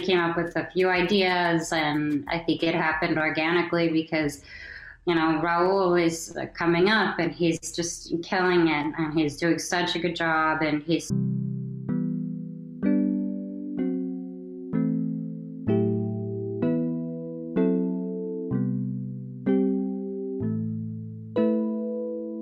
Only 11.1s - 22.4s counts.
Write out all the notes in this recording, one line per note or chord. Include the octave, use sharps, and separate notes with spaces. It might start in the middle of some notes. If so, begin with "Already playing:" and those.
Already playing: C3 E3 G3
E3 G3 B3
G3 B3 D4
F#3 C4 F#4
E3 A3 C4
A2 F#3 A3 E4 G4
E3 B3 E4 B4
F#3 C4 E4 A4
C3 G3 B3
G3 C4 G4
A2 E3 A3
A3 E4 B4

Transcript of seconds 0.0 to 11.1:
came up with a few ideas, and I think it happened organically because you know, Raul is coming up and he's just killing it and he's doing such a good job and he's